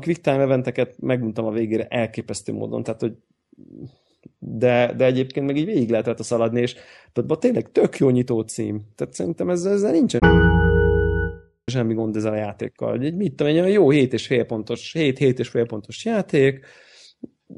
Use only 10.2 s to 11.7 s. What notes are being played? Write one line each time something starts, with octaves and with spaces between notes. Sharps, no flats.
A#1 F2 E3 G#4 A#4 F#6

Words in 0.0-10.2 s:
quick time eventeket meguntam a végére elképesztő módon, tehát, hogy de, de egyébként meg így végig lehetett a szaladni, és tehát tényleg tök jó nyitó cím. Tehát szerintem ezzel, ezzel nincsen